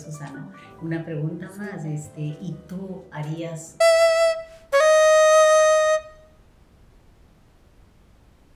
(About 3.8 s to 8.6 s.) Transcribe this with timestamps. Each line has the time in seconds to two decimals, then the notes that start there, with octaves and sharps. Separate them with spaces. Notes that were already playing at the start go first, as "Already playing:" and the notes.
Already playing: E5
4.72 C#5
4.80 D#5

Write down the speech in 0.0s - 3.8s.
Susana. Una pregunta más, este, ¿y tú harías